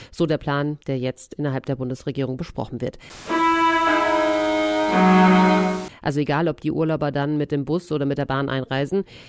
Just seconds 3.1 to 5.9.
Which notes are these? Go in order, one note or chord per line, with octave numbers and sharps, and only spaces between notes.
E4
G#2 D#4
F#3 G#3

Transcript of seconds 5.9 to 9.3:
Also egal, ob die Urlauber dann mit dem Bus oder mit der Bahn einreisen.